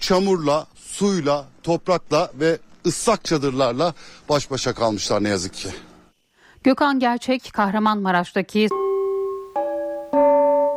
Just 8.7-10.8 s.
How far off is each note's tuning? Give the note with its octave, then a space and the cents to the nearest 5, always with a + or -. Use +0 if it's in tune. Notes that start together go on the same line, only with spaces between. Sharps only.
G4 -10 C#6 -45
E4 +0 D5 -20 G#5 +0
C#4 +0 D5 -35 A5 +30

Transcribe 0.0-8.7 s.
çamurla, suyla, toprakla ve ıslak çadırlarla baş başa kalmışlar ne yazık ki. Gökhan Gerçek Kahramanmaraş'taki